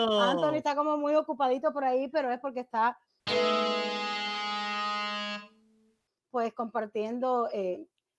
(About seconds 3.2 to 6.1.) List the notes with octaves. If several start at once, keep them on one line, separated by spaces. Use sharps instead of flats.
G#3 A3 B3 D#4